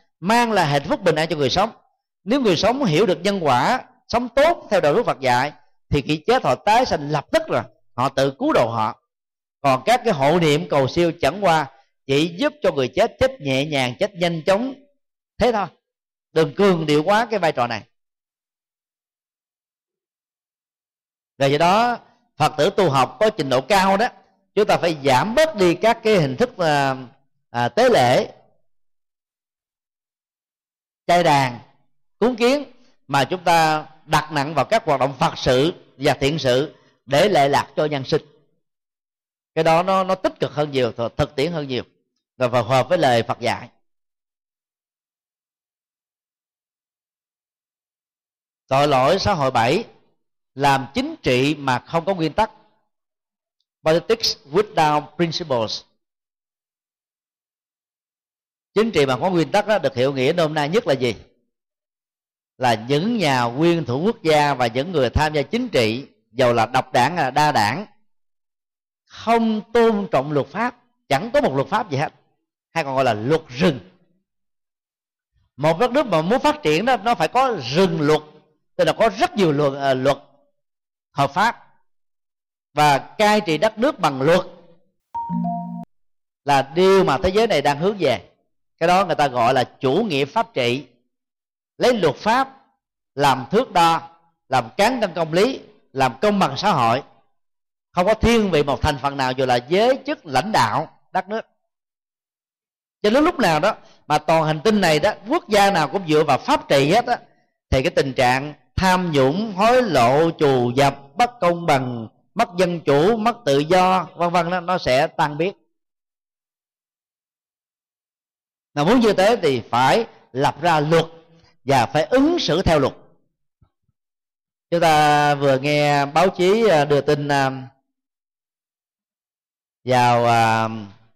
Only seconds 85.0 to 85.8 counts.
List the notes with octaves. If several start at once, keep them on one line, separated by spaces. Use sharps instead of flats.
A#5
F3 A#3
F5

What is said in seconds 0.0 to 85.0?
mang là hạnh phúc bình an cho người sống. Nếu người sống hiểu được nhân quả, sống tốt theo đạo đức phật dạy, thì khi chết họ tái sanh lập tức rồi, họ tự cứu độ họ. Còn các cái hộ niệm cầu siêu chẳng qua chỉ giúp cho người chết chết nhẹ nhàng, chết nhanh chóng. Thế thôi, đừng cường điệu quá cái vai trò này. Và do đó, phật tử tu học có trình độ cao đó chúng ta phải giảm bớt đi các cái hình thức à, à, tế lễ. Chay đàn cúng kiến mà chúng ta đặt nặng vào các hoạt động phật sự và thiện sự để lệ lạc cho nhân sinh. Cái đó nó nó tích cực hơn nhiều thực tiễn hơn nhiều và phù hợp với lời Phật dạy. Tội lỗi xã hội bảy làm chính trị mà không có nguyên tắc politics without principles. Chính trị mà có nguyên tắc đó được hiểu nghĩa hôm nay nhất là gì? Là những nhà nguyên thủ quốc gia và những người tham gia chính trị dầu là độc đảng hay là đa đảng không tôn trọng luật pháp chẳng có một luật pháp gì hết hay còn gọi là luật rừng. Một đất nước mà muốn phát triển đó nó phải có rừng luật tức là có rất nhiều luật uh, ờ, luật hợp pháp và cai trị đất nước bằng luật